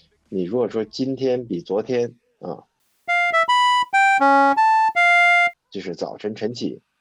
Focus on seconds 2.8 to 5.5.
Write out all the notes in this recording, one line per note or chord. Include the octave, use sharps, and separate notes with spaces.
F5
E5
B5
G5
C#4
A5
F5